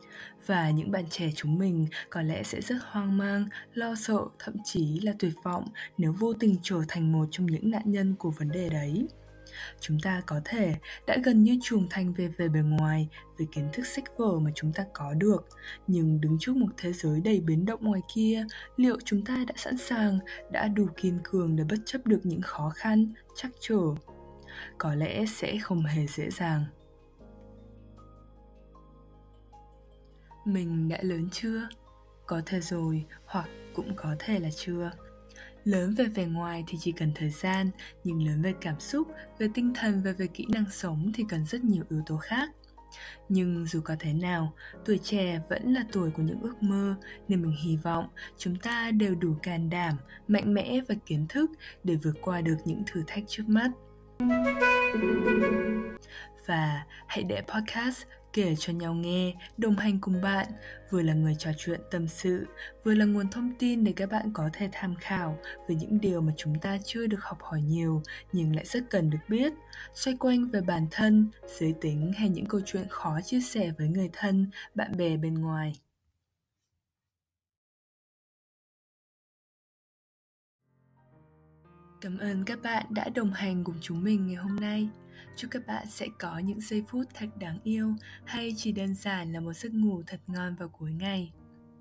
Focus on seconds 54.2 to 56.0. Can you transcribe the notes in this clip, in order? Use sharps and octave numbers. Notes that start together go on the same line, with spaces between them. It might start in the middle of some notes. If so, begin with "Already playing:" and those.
Already playing: B3
E5
C#5
B4
A3
F#3
A3
F#3
A3 B4
A3
C#5
A3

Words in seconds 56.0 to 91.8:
và hãy để podcast kể cho nhau nghe, đồng hành cùng bạn, vừa là người trò chuyện tâm sự, vừa là nguồn thông tin để các bạn có thể tham khảo về những điều mà chúng ta chưa được học hỏi nhiều nhưng lại rất cần được biết, xoay quanh về bản thân, giới tính hay những câu chuyện khó chia sẻ với người thân, bạn bè bên ngoài. Cảm ơn các bạn đã đồng hành cùng chúng mình ngày hôm nay. Chúc các bạn sẽ có những giây phút thật đáng yêu hay chỉ đơn giản là một giấc ngủ thật ngon vào cuối ngày.